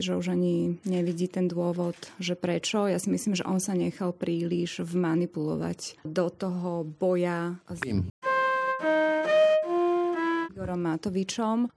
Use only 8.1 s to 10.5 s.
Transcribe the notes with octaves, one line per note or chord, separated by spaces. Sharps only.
C5
D#4
D#5
F4
E4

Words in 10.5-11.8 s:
Igorom Matovičom.